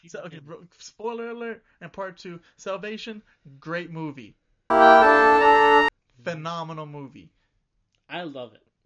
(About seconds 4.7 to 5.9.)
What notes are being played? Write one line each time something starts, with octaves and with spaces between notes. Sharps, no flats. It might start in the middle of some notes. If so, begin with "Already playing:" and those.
Already playing: A#3 E4 G4
G5
D4 A4 A5
D4 A4 A#5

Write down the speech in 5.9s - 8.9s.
phenomenal movie. I love it.